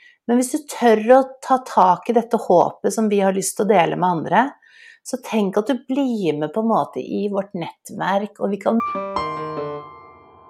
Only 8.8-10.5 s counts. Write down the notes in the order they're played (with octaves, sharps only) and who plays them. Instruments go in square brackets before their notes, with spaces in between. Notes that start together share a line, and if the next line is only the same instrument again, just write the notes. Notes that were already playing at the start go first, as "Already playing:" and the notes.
Already playing: [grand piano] D6
[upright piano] G3
[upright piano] D#3 [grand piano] C6
[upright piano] D#3
D3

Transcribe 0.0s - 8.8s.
Men hvis du tør å ta tak i dette håpet som vi har lyst til å dele med andre, så tenk at du blir med på en måte i vårt nettverk, og vi kan